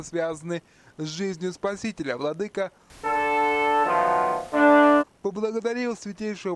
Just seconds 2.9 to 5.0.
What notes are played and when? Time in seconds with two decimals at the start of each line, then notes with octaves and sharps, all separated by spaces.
3.05 D3 A4
3.85 D#3 F3 F#3 A3 B3
4.53 D3 A3 D4